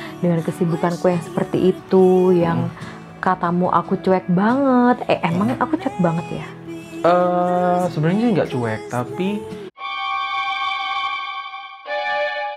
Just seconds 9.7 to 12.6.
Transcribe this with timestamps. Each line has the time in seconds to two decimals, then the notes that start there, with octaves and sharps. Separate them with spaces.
9.80 G5 C#6 D6
11.88 D5 F#5 G#5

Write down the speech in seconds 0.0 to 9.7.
dengan kesibukanku yang seperti itu yang Hmm. katamu aku cuek banget eh emang aku cuek banget ya eh sebenarnya nggak cuek, tapi